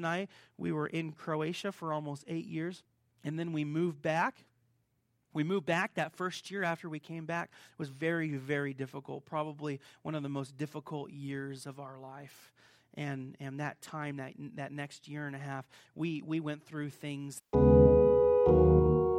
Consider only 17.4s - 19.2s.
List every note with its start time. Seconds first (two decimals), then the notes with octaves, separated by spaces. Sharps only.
17.53 D#2 C#3 G#3 B3 G#4 B4
18.46 D#2 D#3 F#3 A#3 F#4 A#4